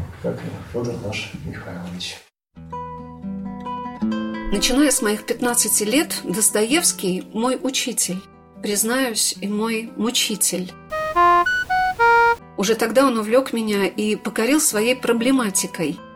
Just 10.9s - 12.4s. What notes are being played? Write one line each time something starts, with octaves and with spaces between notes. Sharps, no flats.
D#5
F4
F#6
F#5
A#4